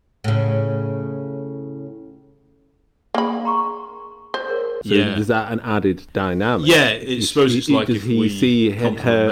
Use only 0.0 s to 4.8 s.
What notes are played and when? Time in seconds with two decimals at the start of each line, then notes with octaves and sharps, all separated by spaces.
0.24 A2 C#3
3.14 A#3 D4 G#4 B5
3.45 A#5 C6 C#6
4.34 C5
4.48 G#4 A#4 C#5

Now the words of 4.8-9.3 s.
So Yeah. is that an added dynamic? Yeah, it's Is- suppose it's he- like does if he we see he- compliment her